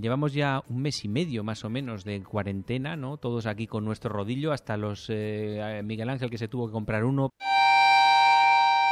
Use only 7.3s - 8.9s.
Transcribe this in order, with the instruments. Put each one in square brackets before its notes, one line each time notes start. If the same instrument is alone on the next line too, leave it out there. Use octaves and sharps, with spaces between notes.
[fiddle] G5 A#5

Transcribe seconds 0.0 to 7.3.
llevamos ya un mes y medio más o menos de cuarentena, ¿no? Todos aquí con nuestro rodillo, hasta los eh, Miguel Ángel que se tuvo que comprar uno,